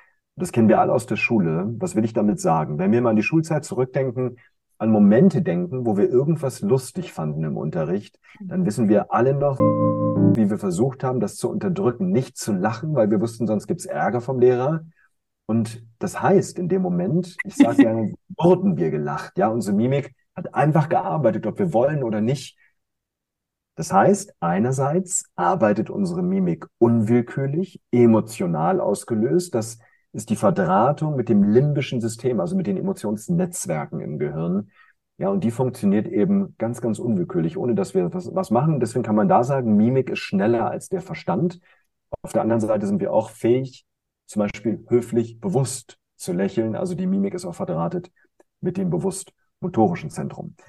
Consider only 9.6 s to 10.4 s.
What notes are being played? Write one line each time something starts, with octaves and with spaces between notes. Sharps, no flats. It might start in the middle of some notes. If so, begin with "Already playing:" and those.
Already playing: A2 E3 A3 D4 C5 C6
A2 E3 G3 D4